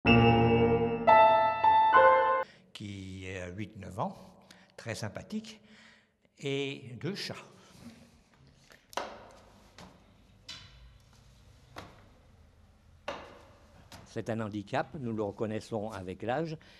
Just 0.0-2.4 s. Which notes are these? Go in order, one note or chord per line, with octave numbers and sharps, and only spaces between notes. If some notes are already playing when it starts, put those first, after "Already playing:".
E1 A#2 E7 F7
E5 A5
A5
C5 A5 C6 F#6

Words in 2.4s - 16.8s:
qui a 8-9 ans, très sympathique, et deux chats. C'est un handicap, nous le reconnaissons avec l'âge,